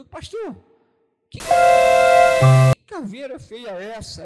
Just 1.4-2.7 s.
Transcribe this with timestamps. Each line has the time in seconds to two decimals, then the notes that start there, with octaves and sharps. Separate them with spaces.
1.51 C5 C#5 E5 F5
2.41 C3 D6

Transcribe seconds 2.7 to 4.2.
caveira feia é essa?